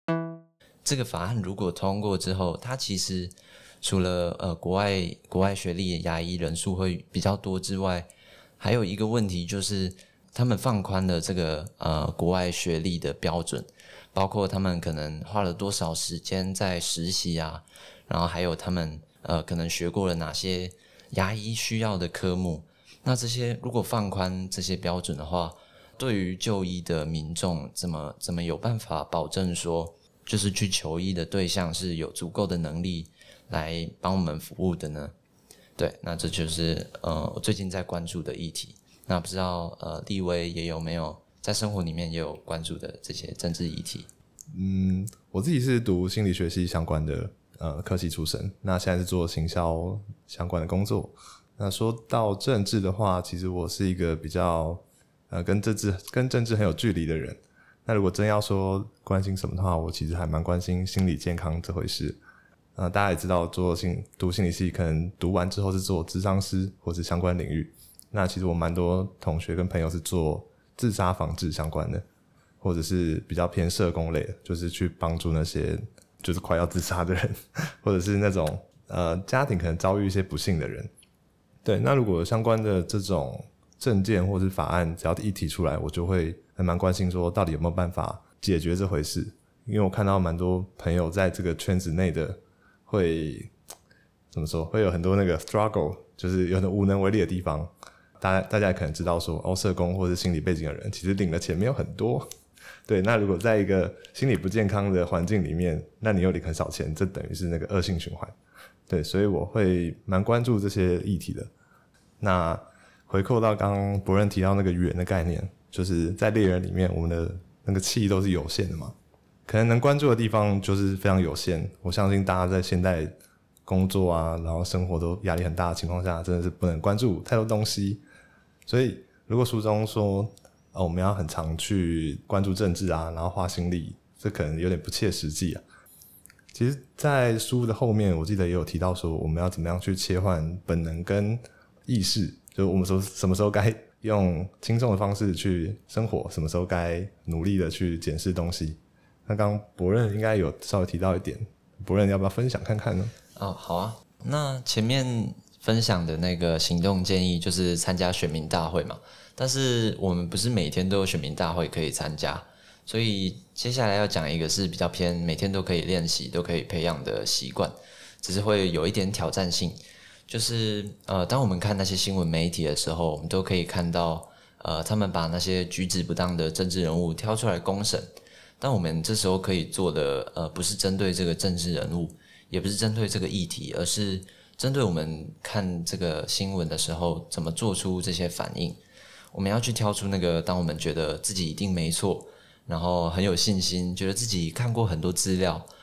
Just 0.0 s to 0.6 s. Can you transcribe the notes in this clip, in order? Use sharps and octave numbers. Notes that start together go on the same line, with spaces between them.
E3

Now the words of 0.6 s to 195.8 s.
这个法案如果通过之后，它其实除了呃国外国外学历的牙医人数会比较多之外，还有一个问题就是，他们放宽了这个呃国外学历的标准，包括他们可能花了多少时间在实习啊，然后还有他们呃可能学过了哪些牙医需要的科目。那这些如果放宽这些标准的话，对于就医的民众怎么怎么有办法保证说，就是去求医的对象是有足够的能力来帮我们服务的呢？对，那这就是呃我最近在关注的议题。那不知道呃立威也有没有在生活里面也有关注的这些政治议题？嗯，我自己是读心理学系相关的呃科系出身，那现在是做行销相关的工作。那说到政治的话，其实我是一个比较呃跟政治跟政治很有距离的人。那如果真要说关心什么的话，我其实还蛮关心心理健康这回事。呃，大家也知道，做心读心理系，可能读完之后是做咨商师或是相关领域。那其实我蛮多同学跟朋友是做自杀防治相关的，或者是比较偏社工类的，就是去帮助那些就是快要自杀的人，或者是那种呃家庭可能遭遇一些不幸的人。对，那如果相关的这种政见或是法案，只要一提出来，我就会还蛮关心说，到底有没有办法解决这回事？因为我看到蛮多朋友在这个圈子内的会 怎么说，会有很多那个 struggle，就是有很多无能为力的地方。大家大家可能知道说，哦，社工或者心理背景的人，其实领的钱没有很多。对，那如果在一个心理不健康的环境里面，那你又领很少钱，这等于是那个恶性循环。对，所以我会蛮关注这些议题的。那回扣到刚刚博任提到那个缘的概念，就是在猎人里面，我们的那个气都是有限的嘛，可能能关注的地方就是非常有限。我相信大家在现代工作啊，然后生活都压力很大的情况下，真的是不能关注太多东西。所以，如果书中说，呃，我们要很常去关注政治啊，然后花心力，这可能有点不切实际啊。其实，在书的后面，我记得也有提到说，我们要怎么样去切换本能跟意识，就我们说什么时候该用轻松的方式去生活，什么时候该努力的去检视东西。那刚刚博任应该有稍微提到一点，博任要不要分享看看呢？哦，好啊。那前面分享的那个行动建议就是参加选民大会嘛，但是我们不是每天都有选民大会可以参加，所以接下来要讲一个是比较偏每天都可以练习、都可以培养的习惯，只是会有一点挑战性。就是呃，当我们看那些新闻媒体的时候，我们都可以看到，呃，他们把那些举止不当的政治人物挑出来公审。但我们这时候可以做的，呃，不是针对这个政治人物，也不是针对这个议题，而是针对我们看这个新闻的时候，怎么做出这些反应。我们要去挑出那个，当我们觉得自己一定没错，然后很有信心，觉得自己看过很多资料，